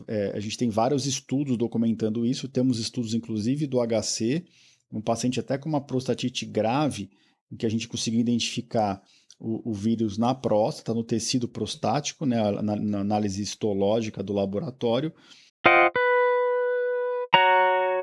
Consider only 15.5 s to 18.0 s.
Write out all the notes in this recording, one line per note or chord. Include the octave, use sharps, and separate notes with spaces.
F4 C5 D#5 F#5 G5
B4
F#4 C#5 A#5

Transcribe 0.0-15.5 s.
É, a gente tem vários estudos documentando isso, temos estudos inclusive do HC, um paciente até com uma prostatite grave, em que a gente conseguiu identificar o, o vírus na próstata, no tecido prostático, né? na, na análise histológica do laboratório,